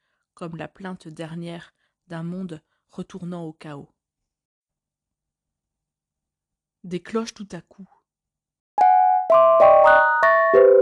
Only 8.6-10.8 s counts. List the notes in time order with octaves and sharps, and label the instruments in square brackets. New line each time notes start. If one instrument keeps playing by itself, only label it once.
[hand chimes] F#5 G#5
E5 C6 D6
D5 D#5 G5 C#6
A#5 D#6 F#6
E5 C#6 A6 A#6
G4 B4 C5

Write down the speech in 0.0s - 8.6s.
comme la plainte dernière d'un monde retournant au chaos. Des cloches tout à coup.